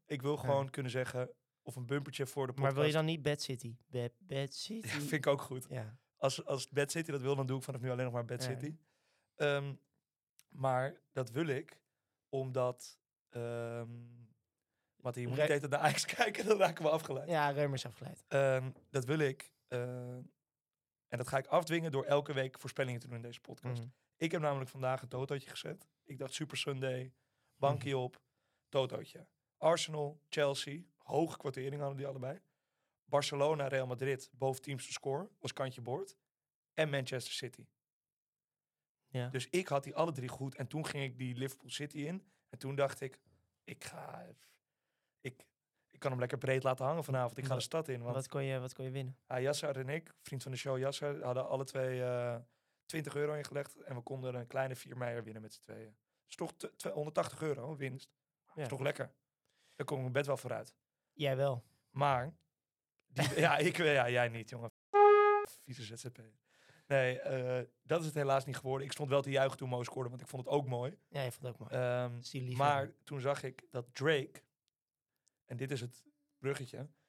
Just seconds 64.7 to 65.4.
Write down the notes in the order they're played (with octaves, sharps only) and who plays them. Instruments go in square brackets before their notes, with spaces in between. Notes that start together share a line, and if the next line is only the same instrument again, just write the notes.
[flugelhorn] G#4